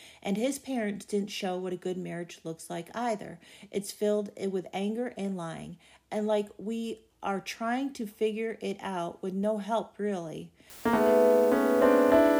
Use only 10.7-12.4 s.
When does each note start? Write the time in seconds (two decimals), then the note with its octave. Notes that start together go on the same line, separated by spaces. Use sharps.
10.85 A#3
10.93 A3 B3 D#4 G#4 B4 E5
11.52 B3 C#4
11.82 C4 D4
12.12 D4 E4